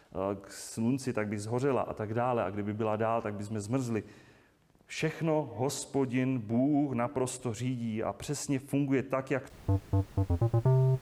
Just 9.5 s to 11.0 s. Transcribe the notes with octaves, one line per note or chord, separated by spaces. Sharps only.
G2
G2
G2
F2
A#2
A#2
C3